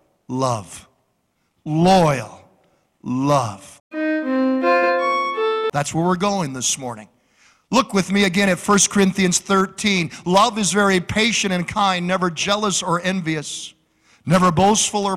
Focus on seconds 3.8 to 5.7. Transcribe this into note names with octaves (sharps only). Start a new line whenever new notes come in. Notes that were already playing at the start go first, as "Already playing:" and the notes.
D#4
C4
F4 C5
C#6
A4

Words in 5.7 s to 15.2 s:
That's where we're going this morning. Look with me again at 1 Corinthians 13. Love is very patient and kind, never jealous or envious never boastful or